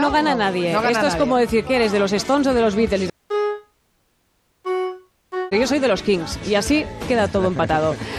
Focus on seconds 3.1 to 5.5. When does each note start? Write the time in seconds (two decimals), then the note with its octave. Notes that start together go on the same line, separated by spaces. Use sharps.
3.31 G#4
4.66 F#4
5.33 F#4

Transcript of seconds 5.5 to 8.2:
Y yo soy de los Kings. Y así queda todo empatado.